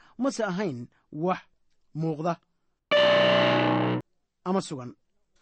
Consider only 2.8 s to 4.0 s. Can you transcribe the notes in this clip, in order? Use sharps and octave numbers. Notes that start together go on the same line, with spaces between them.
B1 D5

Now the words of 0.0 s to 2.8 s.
Mase ahayn wax muuqda